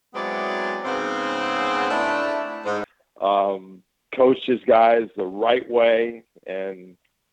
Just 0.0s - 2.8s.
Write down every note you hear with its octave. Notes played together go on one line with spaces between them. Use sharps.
F#3 G#3 B3 C4 E4 D5
G#2 C#3 B3 C4
A3 D4 E4
G#2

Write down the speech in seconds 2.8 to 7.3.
Um, coached his guys the right way, and